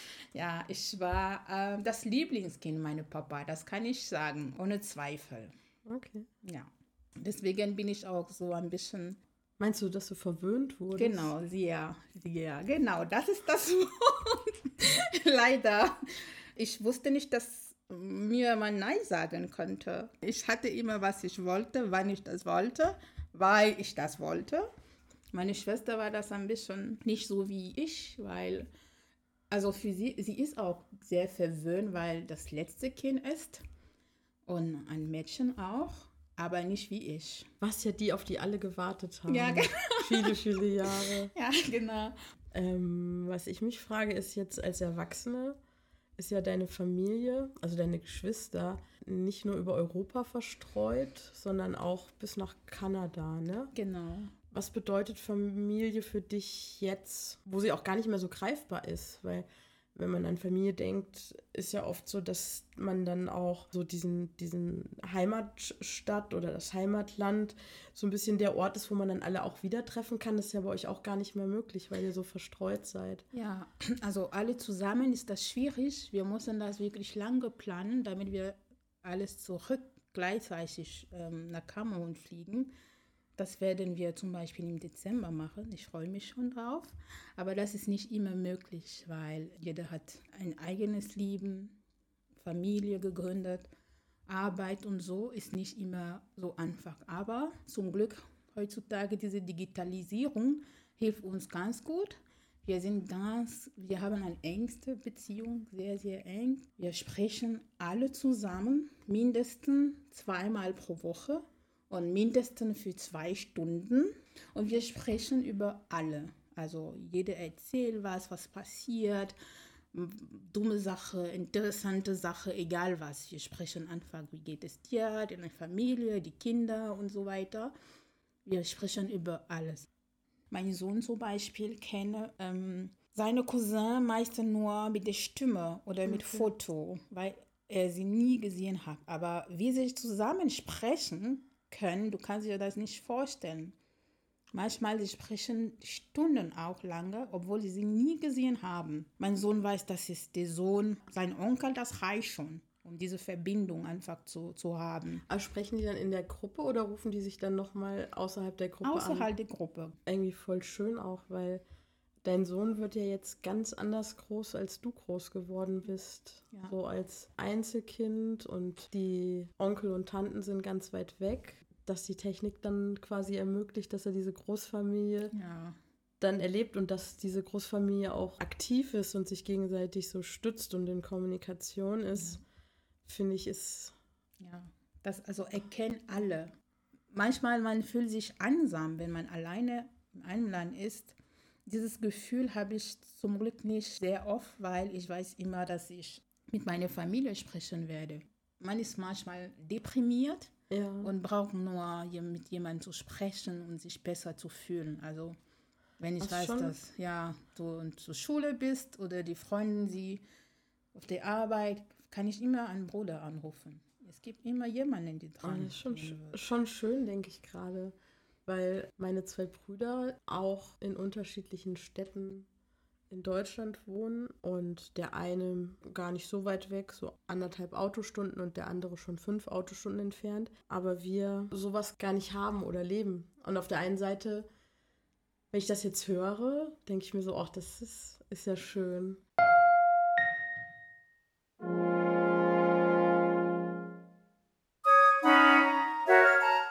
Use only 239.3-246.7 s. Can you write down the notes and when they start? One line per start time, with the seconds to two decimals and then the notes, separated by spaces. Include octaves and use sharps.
239.39 F5
240.18 A#6
241.62 F3 G#3 A#3 C#4 F4
244.85 C#5 D#6
245.23 C#4 D#4 F#5 B5
245.64 A#5
246.06 F#4 A#4 C#5 E5
246.24 C#5 F6
246.41 A5 A#5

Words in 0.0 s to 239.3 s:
Ja, ich war äh, das Lieblingskind meiner Papa, das kann ich sagen, ohne Zweifel. Okay. Ja. Deswegen bin ich auch so ein bisschen. Meinst du, dass du verwöhnt wurdest? Genau, sehr, sehr, genau, das ist das Wort. Leider. Ich wusste nicht, dass mir man Nein sagen könnte. Ich hatte immer, was ich wollte, wann ich das wollte, weil ich das wollte. Meine Schwester war das ein bisschen nicht so wie ich, weil also für sie, sie ist auch sehr verwöhnt, weil das letzte Kind ist und ein Mädchen auch, aber nicht wie ich. Was ja die, auf die alle gewartet haben. Ja, genau. Viele, viele Jahre. Ja, genau. Ähm, was ich mich frage, ist jetzt als Erwachsene, ist ja deine Familie, also deine Geschwister, nicht nur über Europa verstreut, sondern auch bis nach Kanada, ne? Genau. Was bedeutet Familie für dich jetzt, wo sie auch gar nicht mehr so greifbar ist? Weil wenn man an Familie denkt, ist ja oft so, dass man dann auch so diesen, diesen Heimatstadt oder das Heimatland so ein bisschen der Ort ist, wo man dann alle auch wieder treffen kann. Das ist ja bei euch auch gar nicht mehr möglich, weil ihr so verstreut seid. Ja, also alle zusammen ist das schwierig. Wir müssen das wirklich lange planen, damit wir alles zurück gleichzeitig ähm, nach Kamerun fliegen. Das werden wir zum Beispiel im Dezember machen. Ich freue mich schon drauf. Aber das ist nicht immer möglich, weil jeder hat ein eigenes Leben, Familie gegründet. Arbeit und so ist nicht immer so einfach. Aber zum Glück heutzutage diese Digitalisierung hilft uns ganz gut. Wir sind ganz, wir haben eine engste Beziehung, sehr, sehr eng. Wir sprechen alle zusammen, mindestens zweimal pro Woche. Und mindestens für zwei Stunden. Und wir sprechen über alle. Also jeder erzählt was, was passiert, dumme Sache, interessante Sache, egal was. Wir sprechen einfach, wie geht es dir, deine Familie, die Kinder und so weiter. Wir sprechen über alles. Mein Sohn zum Beispiel kenne ähm, seine Cousin meistens nur mit der Stimme oder mit okay. Foto, weil er sie nie gesehen hat. Aber wie sie zusammen sprechen können, du kannst dir das nicht vorstellen. Manchmal sie sprechen Stunden auch lange, obwohl sie sie nie gesehen haben. Mein Sohn weiß, das ist der Sohn, sein Onkel, das reicht schon, um diese Verbindung einfach zu, zu haben. Aber sprechen die dann in der Gruppe oder rufen die sich dann nochmal außerhalb der Gruppe außerhalb an? Außerhalb der Gruppe. Irgendwie voll schön auch, weil dein Sohn wird ja jetzt ganz anders groß, als du groß geworden bist. Ja. So als Einzelkind und die Onkel und Tanten sind ganz weit weg. Dass die Technik dann quasi ermöglicht, dass er diese Großfamilie ja. dann erlebt und dass diese Großfamilie auch aktiv ist und sich gegenseitig so stützt und in Kommunikation ist, ja. finde ich, ist. Ja, das also erkennen alle. Manchmal man fühlt sich einsam, wenn man alleine in einem Land ist dieses Gefühl habe ich zum Glück nicht sehr oft, weil ich weiß immer, dass ich mit meiner Familie sprechen werde. Man ist manchmal deprimiert ja. und braucht nur mit jemandem zu sprechen und sich besser zu fühlen. Also wenn ich Ach, weiß, schon? dass ja, du zur Schule bist oder die Freundin sie auf der Arbeit, kann ich immer einen Bruder anrufen. Es gibt immer jemanden, der dran ist. Schon, schon schön, denke ich gerade weil meine zwei Brüder auch in unterschiedlichen Städten in Deutschland wohnen und der eine gar nicht so weit weg, so anderthalb Autostunden und der andere schon fünf Autostunden entfernt. Aber wir sowas gar nicht haben oder leben. Und auf der einen Seite, wenn ich das jetzt höre, denke ich mir so, ach, das ist, ist ja schön.